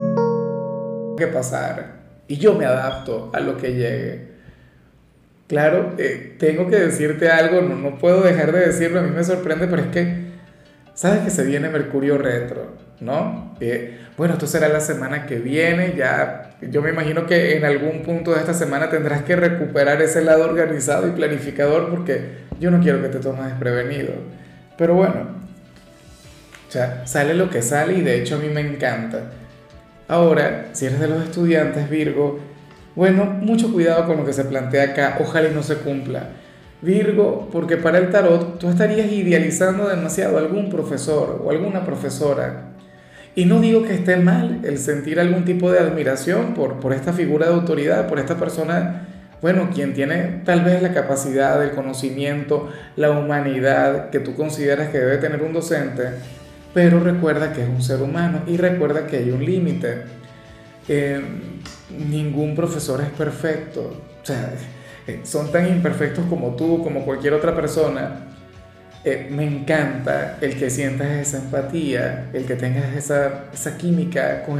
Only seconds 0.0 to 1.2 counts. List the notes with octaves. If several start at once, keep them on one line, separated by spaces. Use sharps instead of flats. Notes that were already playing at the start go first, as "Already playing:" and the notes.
Already playing: C#3 F3 A3 C#5
A#4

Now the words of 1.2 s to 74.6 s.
que pasar. Y yo me adapto a lo que llegue. Claro, eh, tengo que decirte algo, no, no puedo dejar de decirlo, a mí me sorprende, pero es que, ¿sabes que se viene Mercurio retro? ¿No? Eh, bueno, esto será la semana que viene, ya yo me imagino que en algún punto de esta semana tendrás que recuperar ese lado organizado y planificador porque yo no quiero que te tomes desprevenido. Pero bueno, o sea, sale lo que sale y de hecho a mí me encanta. Ahora, si eres de los estudiantes Virgo, bueno, mucho cuidado con lo que se plantea acá, ojalá no se cumpla. Virgo, porque para el tarot tú estarías idealizando demasiado algún profesor o alguna profesora. Y no digo que esté mal el sentir algún tipo de admiración por, por esta figura de autoridad, por esta persona bueno, quien tiene tal vez la capacidad, el conocimiento, la humanidad que tú consideras que debe tener un docente, pero recuerda que es un ser humano y recuerda que hay un límite. Eh, ningún profesor es perfecto, o sea, eh, son tan imperfectos como tú, como cualquier otra persona. Eh, me encanta el que sientas esa empatía, el que tengas esa, esa química con